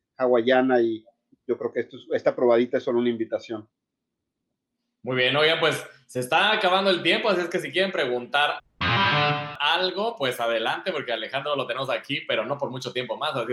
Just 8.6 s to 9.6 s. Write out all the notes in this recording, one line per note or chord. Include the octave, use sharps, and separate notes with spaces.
F2
A#2
G3
G#2
D3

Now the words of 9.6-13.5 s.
algo, pues adelante, porque Alejandro lo tenemos aquí, pero no por mucho tiempo más, así